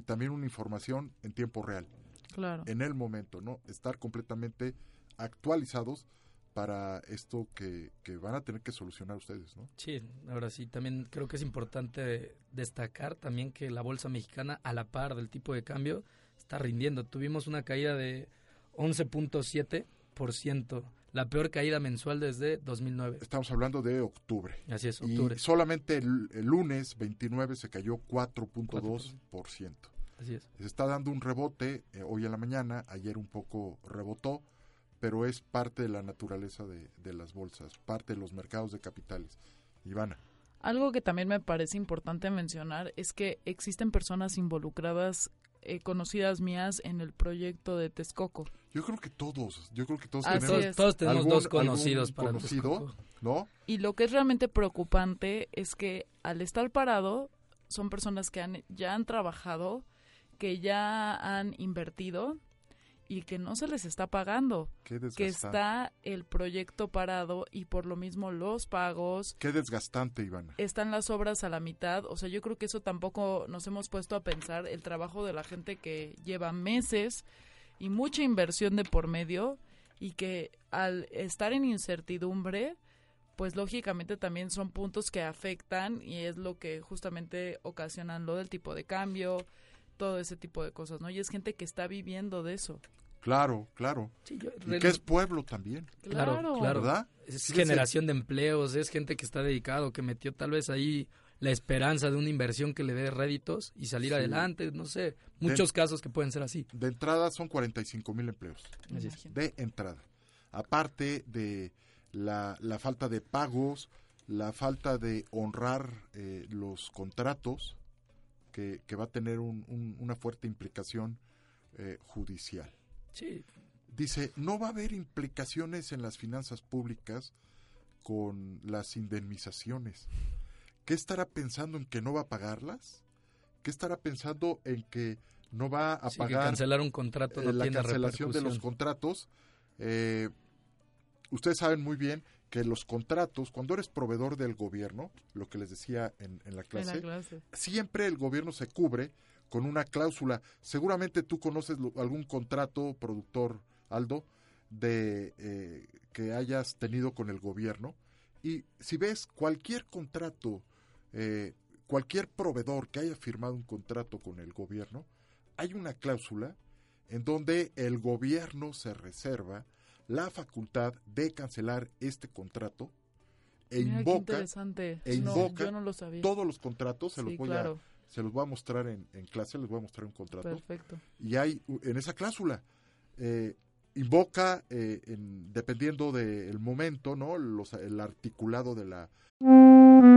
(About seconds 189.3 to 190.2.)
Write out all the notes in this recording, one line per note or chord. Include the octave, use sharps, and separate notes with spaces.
C4
B3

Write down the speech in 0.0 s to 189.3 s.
también una información en tiempo real, Claro. en el momento, ¿no? Estar completamente actualizados para esto que, que van a tener que solucionar ustedes, ¿no? Sí, ahora sí, también creo que es importante destacar también que la bolsa mexicana, a la par del tipo de cambio, está rindiendo. Tuvimos una caída de 11.7%, la peor caída mensual desde 2009. Estamos hablando de octubre. Así es, octubre. Y solamente el, el lunes 29 se cayó 4.2%. Así es. Se está dando un rebote eh, hoy en la mañana, ayer un poco rebotó, pero es parte de la naturaleza de, de las bolsas, parte de los mercados de capitales. Ivana, Algo que también me parece importante mencionar es que existen personas involucradas eh, conocidas mías en el proyecto de Texcoco. yo creo que todos, yo creo que todos Así tenemos es. Todos tenemos algún- dos conocidos para conocido. ¿no? Y lo que es realmente preocupante es que al estar parado son personas que han, ya han trabajado, que ya han invertido y que no se les está pagando, Qué que está el proyecto parado y por lo mismo los pagos, Qué desgastante, Ivana. están las obras a la mitad, o sea, yo creo que eso tampoco nos hemos puesto a pensar. El trabajo de la gente que lleva meses y mucha inversión de por medio y que al estar en incertidumbre, pues lógicamente también son puntos que afectan y es lo que justamente ocasionan lo del tipo de cambio, todo ese tipo de cosas, ¿no? Y es gente que está viviendo de eso. Claro, claro. Sí, yo- Y que es pueblo también, Claro, Claro. ¿verdad? Es generación de empleos, es gente que está dedicado, que metió tal vez ahí la esperanza de una inversión que le dé réditos y salir Sí. adelante, no sé, muchos casos que pueden ser así. De entrada son 45 mil empleos. De entrada. Aparte de la, la falta de pagos, la falta de honrar eh, los contratos, que, que va a tener un- un- una fuerte implicación eh, judicial. Sí, Dice, no va a haber implicaciones en las finanzas públicas con las indemnizaciones. ¿Qué estará pensando en que no va a pagarlas? ¿Qué estará pensando en que no va a sí, que pagar cancelar un contrato no eh, la cancelación de los contratos. eh, ustedes saben muy bien que los contratos, cuando eres proveedor del gobierno, lo que les decía en, en la En clase, la clase. siempre el gobierno se cubre con una cláusula. Seguramente tú conoces algún contrato, productor Aldo, de eh, que hayas tenido con el gobierno. Y si ves cualquier contrato, eh, cualquier proveedor que haya firmado un contrato con el gobierno, hay una cláusula en donde el gobierno se reserva la facultad de cancelar este contrato e Mira, invoca, interesante. e No, invoca yo no lo sabía. todos los contratos, se los voy claro. a se los voy a mostrar en, en clase, les voy a mostrar un contrato. Perfecto. Y hay en esa cláusula eh, invoca eh, en- dependiendo del momento, ¿no? Los, el articulado de la